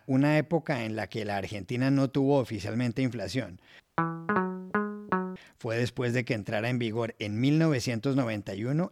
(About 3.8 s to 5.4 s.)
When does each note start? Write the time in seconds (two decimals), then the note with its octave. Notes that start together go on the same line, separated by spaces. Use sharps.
3.98 E3
4.29 G#3
4.36 F#3
4.75 G#3
5.12 F#3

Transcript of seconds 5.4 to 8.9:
fue después de que entrara en vigor en 1991